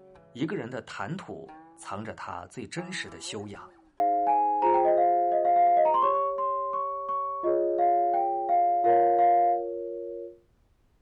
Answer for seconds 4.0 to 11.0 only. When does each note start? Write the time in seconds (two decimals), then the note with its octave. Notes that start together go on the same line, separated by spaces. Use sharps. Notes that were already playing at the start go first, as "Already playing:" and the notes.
Already playing: D#4 G#4 C5 F5
4.27 G#5
4.62 F4 G#4 C5 A#5
4.74 G5
4.85 D#5
4.98 F5
5.32 D#5
5.45 F5
5.56 F5
5.67 F5
5.77 D#5
5.85 A#5
5.94 C6
6.02 G4 C#5 C#6
6.14 C#6
6.38 C6
6.73 C#6
7.09 C#6
7.43 F4 G#4 C#5 D#5
7.78 F5
8.14 G5
8.49 F5
8.84 F4 A#4 C#5 F5
9.19 F5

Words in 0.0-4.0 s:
一个人的谈吐。藏着他最真实的修养。